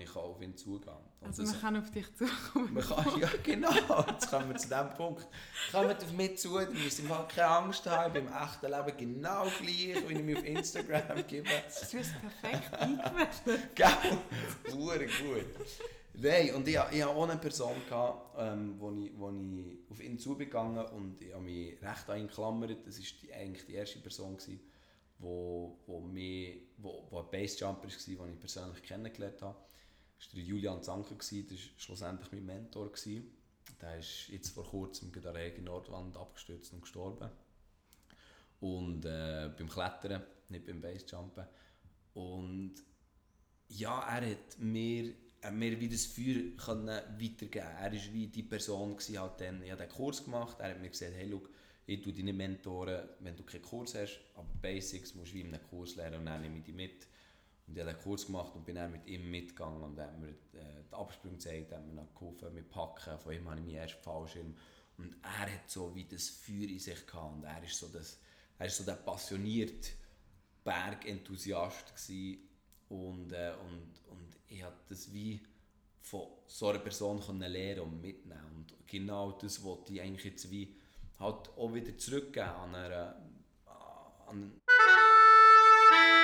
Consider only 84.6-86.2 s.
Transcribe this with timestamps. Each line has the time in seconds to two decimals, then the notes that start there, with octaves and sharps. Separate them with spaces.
84.69 B4
84.79 A4
84.87 F#4
84.97 A4
85.91 E4